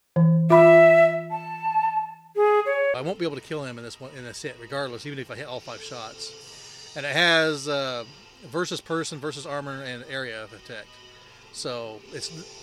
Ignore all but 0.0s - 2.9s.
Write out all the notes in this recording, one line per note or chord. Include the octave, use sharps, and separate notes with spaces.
E3
F4 E5 B5
A5
G#4
C#5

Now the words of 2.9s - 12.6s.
I won't be able to kill him in this one in this hit, regardless, even if I hit all five shots. And it has uh, versus person, versus armor, and area of attack. So it's